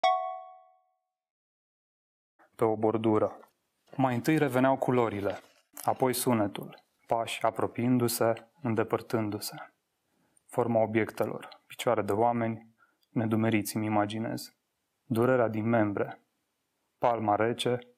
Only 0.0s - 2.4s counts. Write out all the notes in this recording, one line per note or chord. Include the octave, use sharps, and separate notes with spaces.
E5 F#5 C#6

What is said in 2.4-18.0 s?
pe o bordură. Mai întâi reveneau culorile, apoi sunetul, pași apropiindu-se, îndepărtându-se. forma obiectelor, picioare de oameni, nedumeriți îmi imaginez. Durerea din membre, palma rece,